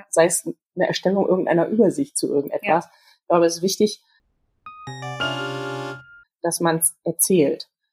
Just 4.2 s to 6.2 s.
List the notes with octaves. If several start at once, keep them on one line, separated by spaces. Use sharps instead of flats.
D#6
C3 G#5 A#6
D5 F#5
C#4 D4 F4 E5 F6 F7
G4